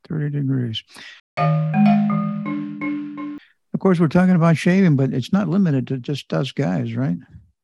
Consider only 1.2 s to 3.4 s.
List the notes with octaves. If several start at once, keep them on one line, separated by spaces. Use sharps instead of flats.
D#3 D#5 F5
G#3
D#5 F5
E3
D4
D4
D4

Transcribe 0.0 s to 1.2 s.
30 degrees.